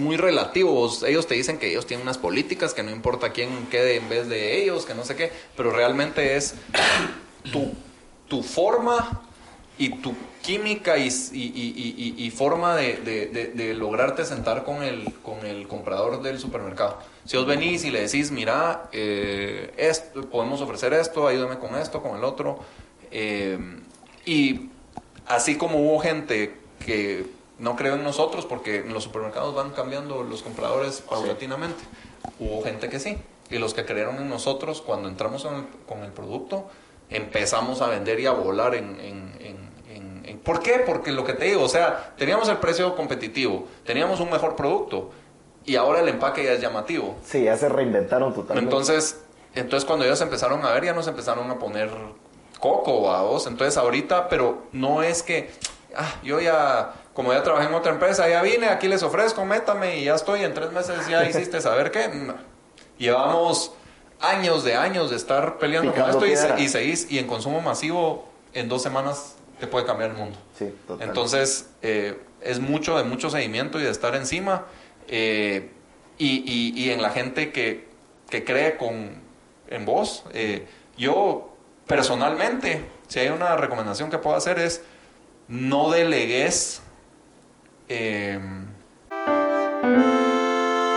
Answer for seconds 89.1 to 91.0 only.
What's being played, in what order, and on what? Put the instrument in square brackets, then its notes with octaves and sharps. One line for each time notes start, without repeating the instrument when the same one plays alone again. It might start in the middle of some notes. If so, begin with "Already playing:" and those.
Already playing: [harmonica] E4 G4
[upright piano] D4
B3
[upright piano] C4 [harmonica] F4 A4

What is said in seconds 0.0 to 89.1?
muy relativo. Ellos te dicen que ellos tienen unas políticas, que no importa quién quede en vez de ellos, que no sé qué, pero realmente es tu, tu forma y tu química y, y- y- forma de, de- lograrte sentar con el, con el comprador del supermercado. Si os venís y le decís, mira, eh, podemos ofrecer esto, ayúdame con esto, con el otro. eh, y así como hubo gente que no creo en nosotros, porque en los supermercados van cambiando los compradores paulatinamente, hubo gente que sí. Y los que creyeron en nosotros, cuando entramos en el- con el producto, empezamos a vender y a volar en, ¿Por qué? Porque lo que te digo, o sea, teníamos el precio competitivo, teníamos un mejor producto y ahora el empaque ya es llamativo. Sí, ya se reinventaron totalmente. Entonces, entonces cuando ellos empezaron a ver, ya nos empezaron a poner coco vos. Entonces ahorita, pero no es que, ah, yo ya, como ya trabajé en otra empresa, ya vine, aquí les ofrezco, métame y ya estoy, en tres meses ya hiciste saber qué. No. Llevamos años de años de estar peleando con esto y, y seguís, y en consumo masivo, en dos semanas te puede cambiar el mundo. Sí. Entonces, eh, es mucho de mucho seguimiento y de estar encima. eh, y, y- y en la gente que, que cree con, en vos. eh, yo, personalmente, si hay una recomendación que puedo hacer es no delegues. Eh,